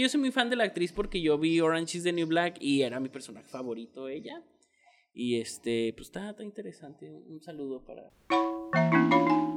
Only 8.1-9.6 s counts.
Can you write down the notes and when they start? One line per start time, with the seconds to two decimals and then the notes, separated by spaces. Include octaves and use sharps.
8.30 E4 C#5 F#5 B5 C#6
8.73 E3 A#3 E5 A#5
8.92 A#3 B3 C#4 D4 E4
9.11 D4 F4 C#5 F5 B5
9.27 D#4 G#5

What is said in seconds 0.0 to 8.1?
yo soy muy fan de la actriz porque yo vi Orange is the New Black y era mi personaje favorito ella. Y este, pues está, está interesante. Un saludo para